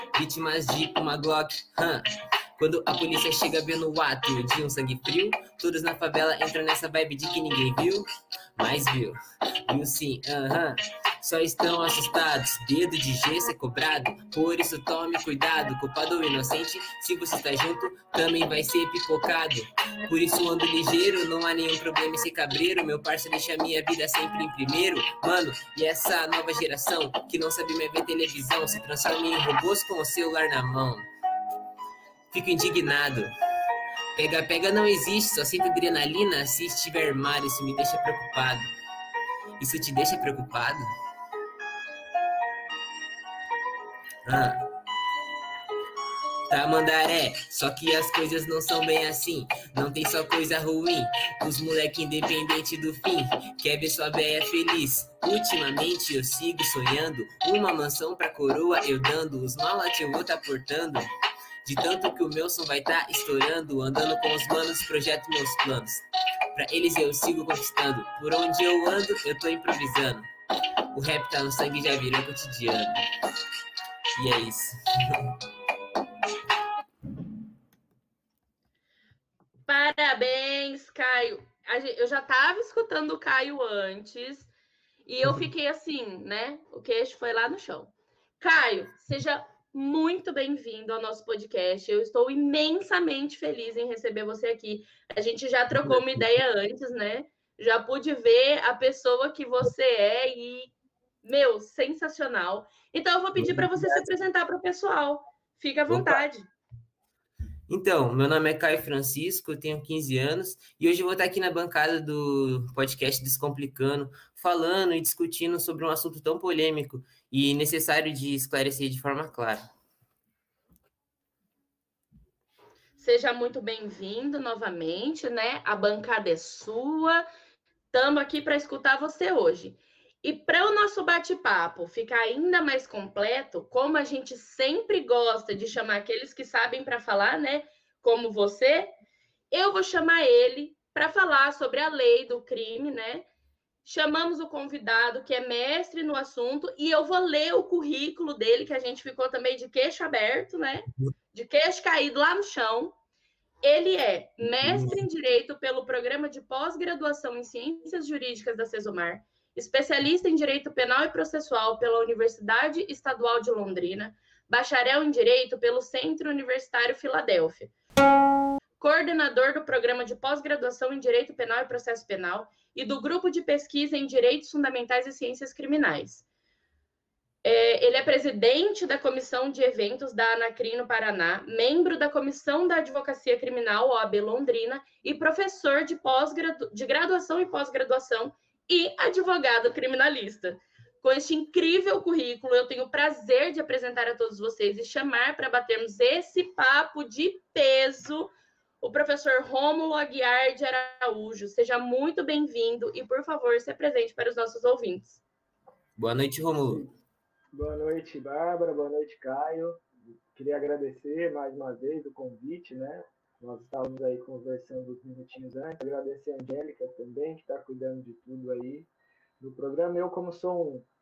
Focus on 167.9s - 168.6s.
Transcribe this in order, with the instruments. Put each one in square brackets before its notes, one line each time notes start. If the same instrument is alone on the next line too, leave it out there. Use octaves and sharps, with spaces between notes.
[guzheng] C#4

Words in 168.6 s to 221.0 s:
coordenador do Programa de Pós-Graduação em Direito Penal e Processo Penal e do Grupo de Pesquisa em Direitos Fundamentais e Ciências Criminais. É, ele é presidente da Comissão de Eventos da Anacrino Paraná, membro da Comissão da Advocacia Criminal, OAB Londrina, e professor de, pós de graduação e pós-graduação e advogado criminalista. com este incrível currículo, eu tenho o prazer de apresentar a todos vocês e chamar para batermos esse papo de peso o professor Rômulo Aguiar de Araújo. Seja muito bem-vindo e, por favor, se apresente para os nossos ouvintes. Boa noite, Rômulo. Boa noite, Bárbara. Boa noite, Caio. Queria agradecer mais uma vez o convite, né? Nós estávamos aí conversando uns minutinhos antes. Agradecer a Angélica também, que está cuidando de tudo aí do programa. Eu, como sou um